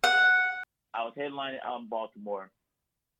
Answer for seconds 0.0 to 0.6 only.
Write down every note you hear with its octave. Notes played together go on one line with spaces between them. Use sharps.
F#5